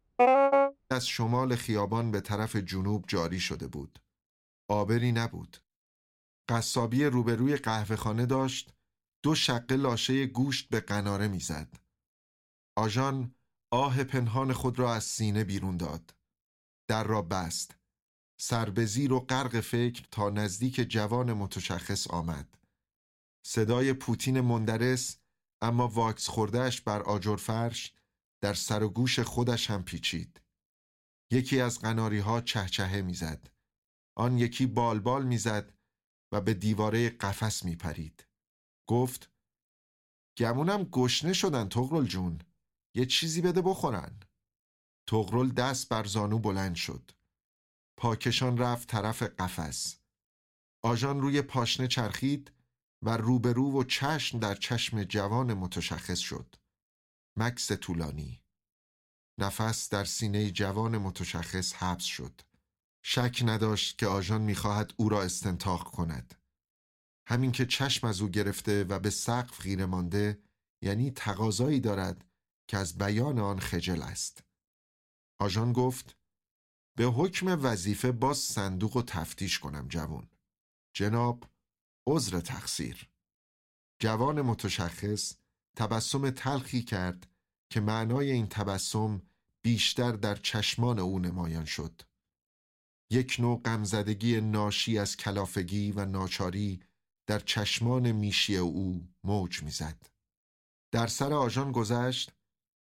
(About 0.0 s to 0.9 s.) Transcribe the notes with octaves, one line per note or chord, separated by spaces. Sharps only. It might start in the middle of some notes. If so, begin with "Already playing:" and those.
B3
C4
C#4
C#4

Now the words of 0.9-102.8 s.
از شمال خیابان به طرف جنوب جاری شده بود. آبری نبود. قصابی روبروی قهوه خانه داشت دو شقه لاشه گوشت به قناره می‌زد. آژان آه پنهان خود را از سینه بیرون داد. در را بست. سربزیر و غرق فکر تا نزدیک جوان متشخص آمد. صدای پوتین مندرس اما واکس خوردهش بر آجر فرش در سر و گوش خودش هم پیچید. یکی از قناری ها چهچهه می‌زد. آن یکی بالبال می‌زد و به دیواره قفس میپرید. گفت گمونم گشنه شدن تغرل جون. یه چیزی بده بخورن. تغرل دست بر زانو بلند شد. پاکشان رفت طرف قفس. آژان روی پاشنه چرخید و روبرو و چشم در چشم جوان متشخص شد. مکس طولانی. نفس در سینه جوان متشخص حبس شد. شک نداشت که آژان می‌خواهد او را استنتاق کند. همین که چشم از او گرفته و به سقف خیره مانده یعنی تقاضایی دارد که از بیان آن خجل است. آژان گفت به حکم وظیفه با صندوق و تفتیش کنم جوان. جناب عذر تقصیر. جوان متشخص تبسم تلخی کرد که معنای این تبسم بیشتر در چشمان او نمایان شد. یک نوع غمزدگی ناشی از کلافگی و ناچاری در چشمان میشی او موج می‌زد. در سر آژان گذشت